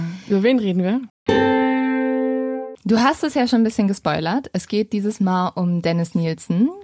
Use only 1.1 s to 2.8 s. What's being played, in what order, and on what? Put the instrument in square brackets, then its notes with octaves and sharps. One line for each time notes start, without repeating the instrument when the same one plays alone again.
[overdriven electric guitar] C4 [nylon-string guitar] A4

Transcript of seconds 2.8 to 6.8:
Du hast es ja schon ein bisschen gespoilert. Es geht dieses Mal um Dennis Nielsen.